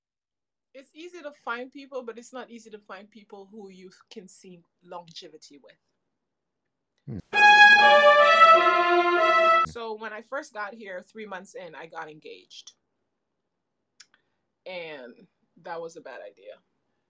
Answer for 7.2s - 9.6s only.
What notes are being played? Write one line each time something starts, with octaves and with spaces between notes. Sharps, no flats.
G#5
D5
E5
F4
E5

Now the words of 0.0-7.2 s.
It's easy to find people, but it's not easy to find people who you can see longevity with. Hmm.